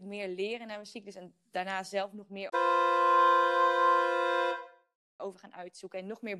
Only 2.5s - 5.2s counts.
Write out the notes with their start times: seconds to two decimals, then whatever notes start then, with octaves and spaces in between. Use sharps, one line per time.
2.53 F4 B4 C5